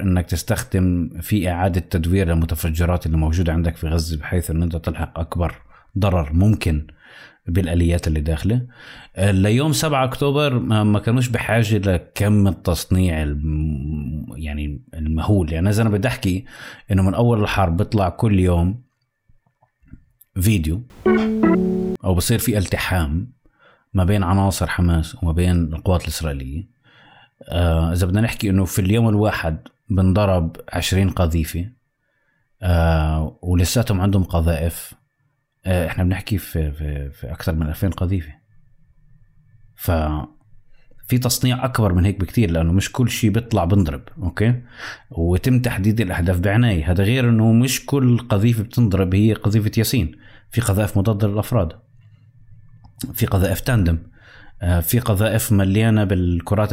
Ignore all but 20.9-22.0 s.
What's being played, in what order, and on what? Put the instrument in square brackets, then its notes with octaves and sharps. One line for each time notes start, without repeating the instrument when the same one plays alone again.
[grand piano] A3 [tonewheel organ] F#4
[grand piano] F#3 [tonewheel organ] E4